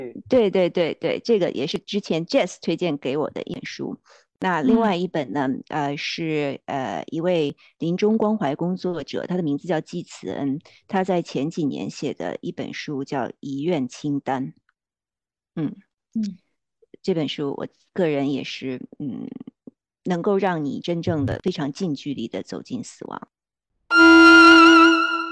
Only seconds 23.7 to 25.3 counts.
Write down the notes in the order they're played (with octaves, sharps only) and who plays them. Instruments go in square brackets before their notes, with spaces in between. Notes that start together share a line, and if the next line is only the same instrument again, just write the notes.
[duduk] E4 [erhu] F6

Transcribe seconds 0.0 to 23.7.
对对对对，这个也是之前 Jess 推荐给我的一本书。那另外一本呢，呃，是呃一位临终关怀工作者，他的名字叫季慈恩，他在前几年写的一本书叫《遗愿清单》。嗯嗯，这本书我个人也是嗯，能够让你真正的非常近距离的走进死亡。